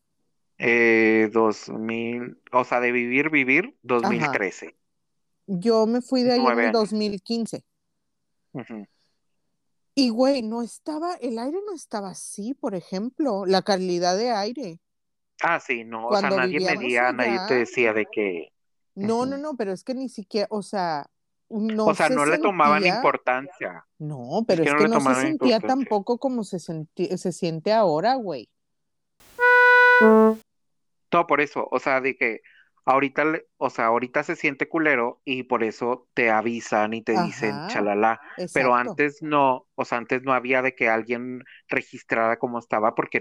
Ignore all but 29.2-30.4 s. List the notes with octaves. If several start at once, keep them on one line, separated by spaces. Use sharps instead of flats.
B4
A3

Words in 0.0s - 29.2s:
Eh, 2000, o sea, de vivir, vivir, 2013. Ajá. Yo me fui de ahí en el 2015. Y güey, no estaba, el aire no estaba así, por ejemplo, la calidad de aire. Ah, sí, no, Cuando o sea, nadie medía, nadie te decía de que. No, no, no, pero es que ni siquiera, o sea, no. O sea, no le tomaban importancia. No, pero es, que, no, se sentía tampoco como se, sentía, se siente ahora, güey.